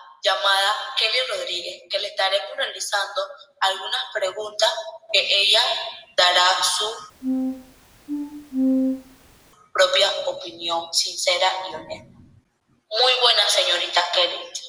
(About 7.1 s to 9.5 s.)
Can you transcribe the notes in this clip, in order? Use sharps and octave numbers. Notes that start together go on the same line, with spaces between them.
C4
D4
C4